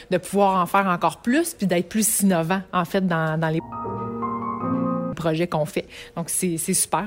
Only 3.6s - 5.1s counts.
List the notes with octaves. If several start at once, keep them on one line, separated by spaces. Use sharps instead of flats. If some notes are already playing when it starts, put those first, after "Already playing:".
Already playing: C2 A#2 A#5
D#6
A#2 G3 A#3
C6
C#6
A#2 F3 C4 D#6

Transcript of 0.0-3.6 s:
de pouvoir en faire encore plus, puis d'être plus innovant, en fait, dans, dans les